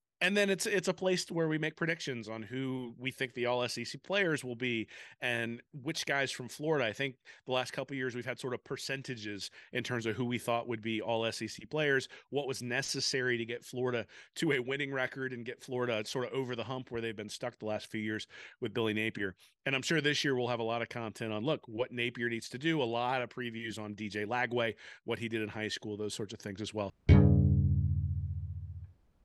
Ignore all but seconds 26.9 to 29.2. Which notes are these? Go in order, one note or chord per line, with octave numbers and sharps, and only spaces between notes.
E2 G2 C#3 G3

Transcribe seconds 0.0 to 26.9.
and then it's it's a place where we make predictions on who we think the all SEC players will be and which guys from Florida. I think the last couple years we've had sort of percentages in terms of who we thought would be all SEC players, what was necessary to get Florida to a winning record and get Florida sort of over the hump where they've been stuck the last few years with Billy Napier. And I'm sure this year we'll have a lot of content on look what Napier needs to do, a lot of previews on DJ Lagway, what he did in high school, those sorts of things as well.